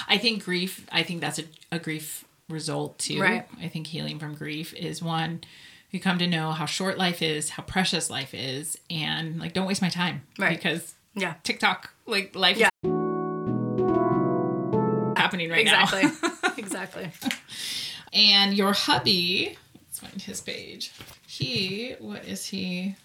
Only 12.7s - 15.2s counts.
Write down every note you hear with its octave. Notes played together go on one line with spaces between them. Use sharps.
E3 A3 D4 F#4
B2 G#3 B3 D#4
F#4
E4
F4
C#3 F#3 B3 D#4
C3 F3 G#3 A4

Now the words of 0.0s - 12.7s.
I think grief. I think that's a, a grief result too. Right. I think healing from grief is one. You come to know how short life is, how precious life is, and like don't waste my time. Right. Because Yeah. tick tock, like life Yeah.